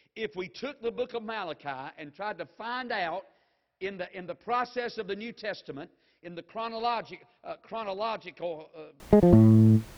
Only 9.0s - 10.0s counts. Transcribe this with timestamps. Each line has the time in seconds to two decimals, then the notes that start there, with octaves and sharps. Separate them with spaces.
9.13 G#3
9.23 F3
9.33 A2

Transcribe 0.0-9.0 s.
if we took the book of Malachi and tried to find out in the, in the process of the New Testament, in the chronologic, uh, chronological uh,